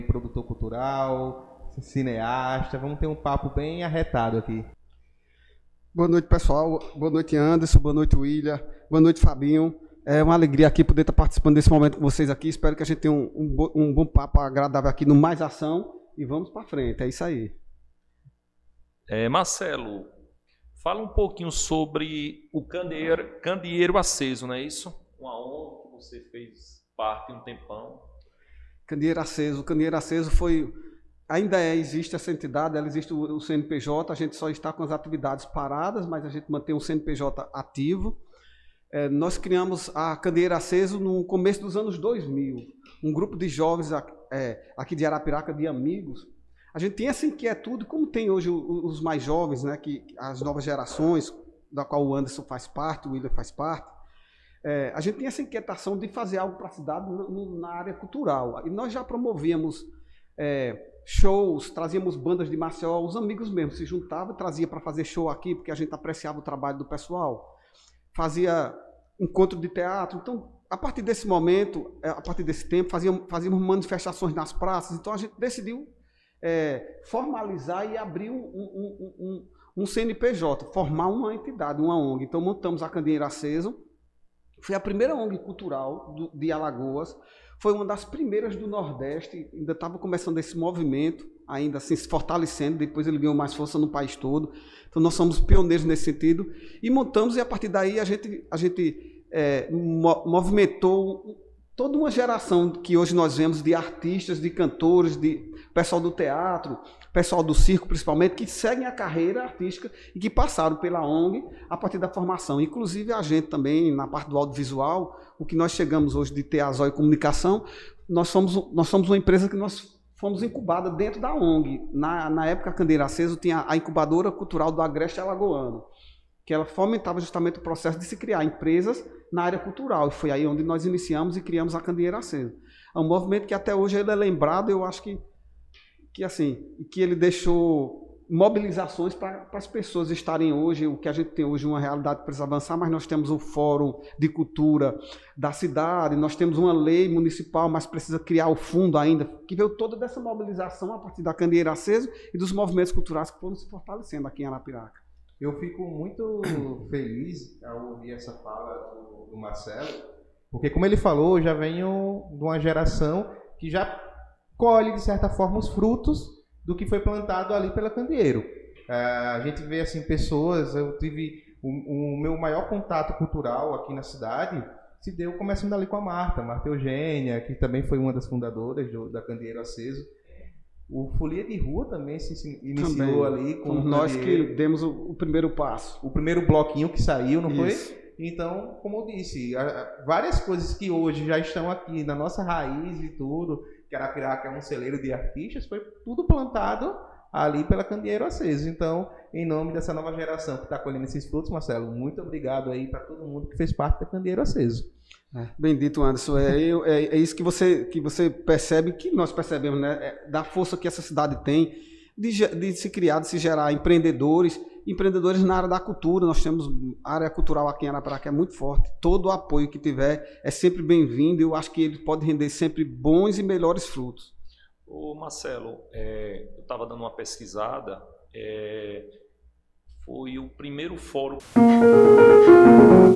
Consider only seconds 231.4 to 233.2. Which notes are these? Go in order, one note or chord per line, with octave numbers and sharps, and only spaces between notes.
A#3
A#4
G#4
G#4
A#4
G#4
F4
A#3
G#3
F#3